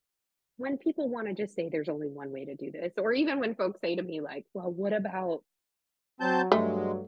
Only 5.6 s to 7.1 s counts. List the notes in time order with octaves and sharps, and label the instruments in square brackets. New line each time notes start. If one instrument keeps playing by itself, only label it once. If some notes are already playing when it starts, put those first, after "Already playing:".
[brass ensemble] F#3 [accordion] C4 A5 G6
[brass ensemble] G2 F#3 [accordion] G#3 [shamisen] A3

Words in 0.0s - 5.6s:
When people want to just say there's only one way to do this or even when folks say to me like, "Well, what about